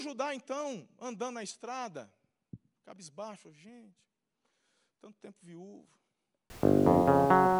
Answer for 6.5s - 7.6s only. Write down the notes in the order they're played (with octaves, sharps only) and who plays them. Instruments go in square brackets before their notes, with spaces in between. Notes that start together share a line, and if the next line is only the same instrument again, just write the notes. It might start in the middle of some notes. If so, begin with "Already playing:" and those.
[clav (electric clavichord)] G1
F2
C#3
F#3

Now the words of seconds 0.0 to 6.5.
Judá, então, andando na estrada, cabisbaixo, gente, tanto tempo viúvo,